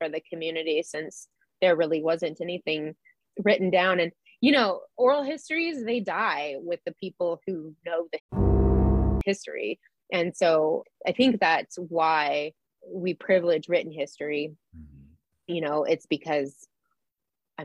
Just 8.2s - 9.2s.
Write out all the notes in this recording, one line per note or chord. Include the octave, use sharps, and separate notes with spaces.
G1 C2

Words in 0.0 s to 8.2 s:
for the community since there really wasn't anything written down and you know, oral histories they die with the people who know the